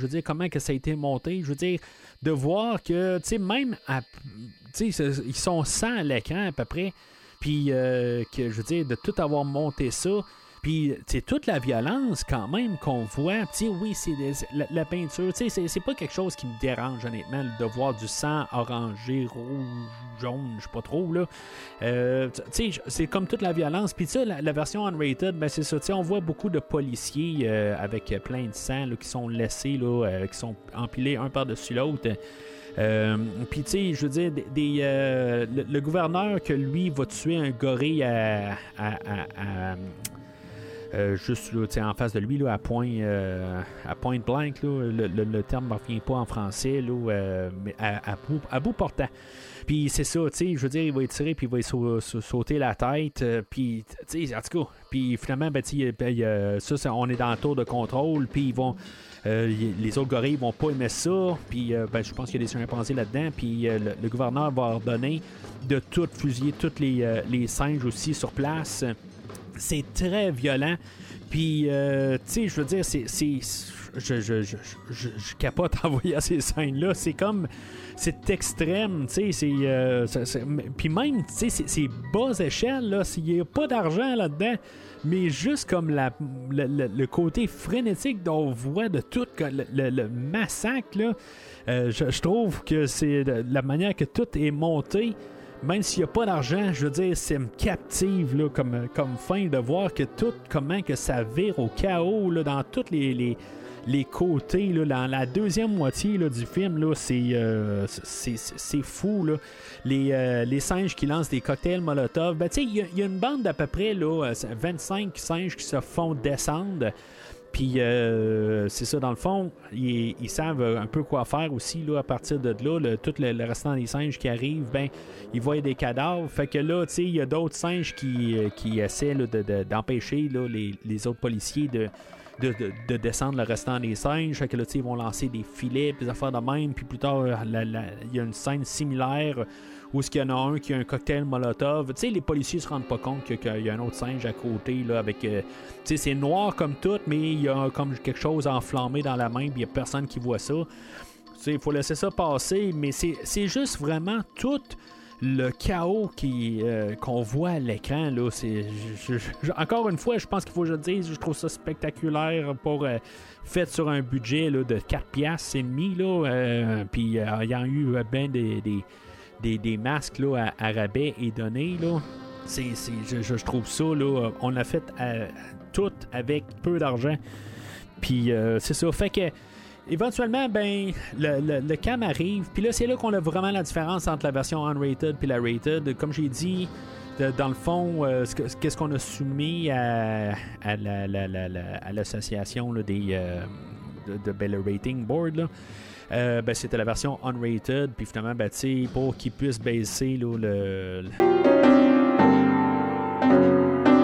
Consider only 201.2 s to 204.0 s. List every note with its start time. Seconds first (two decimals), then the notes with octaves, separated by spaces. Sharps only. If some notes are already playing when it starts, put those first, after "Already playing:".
Already playing: E2 B2 F#3 F4 G4
201.44 C#4 D#4
201.63 C4 D4
202.19 G2 D3 G3 A#3 C4
203.22 C4
203.30 F#2 C#3 F#3 B3 C#4
203.85 C4 D4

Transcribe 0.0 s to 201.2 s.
Je veux dire, comment que ça a été monté. Je veux dire, de voir que, tu sais, même, tu sais, ils sont 100 à l'écran à peu près. Puis, que, je veux dire, de tout avoir monté ça puis, c'est toute la violence quand même qu'on voit. Tu oui, c'est la, peinture. Tu sais, c'est pas quelque chose qui me dérange, honnêtement, de voir du sang orangé, rouge, jaune, je sais pas trop, là. Euh, tu sais, c'est comme toute la violence. Puis, ça, la, version unrated, ben, c'est ça. Tu sais, on voit beaucoup de policiers euh, avec plein de sang là, qui sont laissés, là, euh, qui sont empilés un par-dessus l'autre. puis tu sais, je veux dire, des, le, gouverneur que lui va tuer un gorille à, à euh, juste en face de lui, là, à, point, euh, à point blank, là, le, terme ne revient pas en français, là, euh, mais à, bout, à, bout, portant. Puis c'est ça, je veux dire, il va tirer puis il va sauter la tête, puis, sais, en tout puis finalement, ben, ben ça, on est dans le tour de contrôle, puis ils vont... les autres gorilles vont pas aimer ça, puis ben, je pense qu'il y a des chimpanzés là-dedans, puis le, gouverneur va ordonner de tout fusiller tous les, les singes aussi sur place. C'est très violent. Puis, euh, tu sais, je veux dire, c'est, je, je, capote en voyant ces scènes-là. C'est comme. C'est extrême, tu sais. euh, Puis même, tu sais, c'est- bas échelle, là. Il n'y a pas d'argent là-dedans. Mais juste comme la, le, côté frénétique dont on voit de tout le, le- massacre, là. euh, je, trouve que c'est la manière que tout est monté. Même s'il n'y a pas d'argent, je veux dire, me captive là, comme, comme fin de voir que tout, comment que ça vire au chaos là, dans tous les, les, côtés. Là, dans la deuxième moitié là, du film, là, c'est, euh, c'est, c'est- c'est fou. Là. Les, euh, les singes qui lancent des cocktails Molotov. Ben, il y, y a une bande d'à peu près là, euh, 25 singes qui se font descendre. Puis euh, c'est ça, dans le fond, ils, savent un peu quoi faire aussi là, à partir de là. Tout le, restant des singes qui arrivent, ben, ils voient des cadavres. Fait que là, tu sais, il y a d'autres singes qui, euh, qui essaient de- de- d'empêcher là, les, les autres policiers de, de, de- de descendre le restant des singes. Fait que là, tu sais, ils vont lancer des filets, des affaires de même. Puis plus tard, il y a une scène similaire où est-ce qu'il y en a un qui a un cocktail Molotov? Tu sais, les policiers se rendent pas compte qu'il y a un autre singe à côté, là, avec... euh, tu sais, c'est noir comme tout, mais il y a comme quelque chose enflammé dans la main, puis il y a personne qui voit ça. Tu sais, il faut laisser ça passer, mais c'est juste vraiment tout le chaos qui, euh, qu'on voit à l'écran. Là, c'est, encore une fois, je pense qu'il faut que je le dise, je trouve ça spectaculaire pour euh, fait sur un budget là, de 4 piastres et demi. Là, euh, puis il y a eu euh, ben des, des, des masques là, à, rabais et donnés. Là. Je, je- trouve ça, là, on l'a fait euh, tout avec peu d'argent. Puis euh, c'est ça. Fait que éventuellement, ben, le, le, le cam arrive. Puis là, c'est là qu'on a vraiment la différence entre la version unrated puis la rated. Comme j'ai dit, dans le fond, euh, ce que- qu'est-ce qu'on a soumis à, à la- la- la- la- à l'association des euh, de, de rating board. Euh, ben, c'était la version unrated, puis finalement, ben, pour qu'ils puissent baisser le, le-